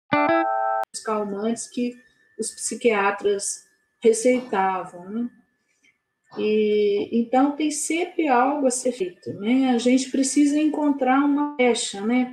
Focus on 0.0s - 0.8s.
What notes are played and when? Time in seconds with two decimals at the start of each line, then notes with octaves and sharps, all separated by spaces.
0.13 D4 A4 E5 G5
0.29 E4